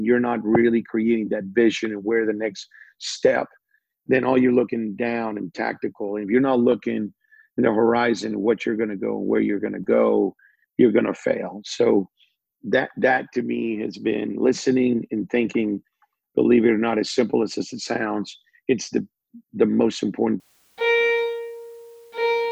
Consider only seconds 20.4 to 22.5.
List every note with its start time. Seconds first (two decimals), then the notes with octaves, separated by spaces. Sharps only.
20.79 A#4
22.14 A#4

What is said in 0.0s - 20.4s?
you're not really creating that vision and where the next step then all you're looking down and tactical. And if you're not looking in the horizon what you're going to go and where you're going to go, you're going to fail. So that that to me has been listening and thinking. Believe it or not, as simple as it sounds, it's the the most important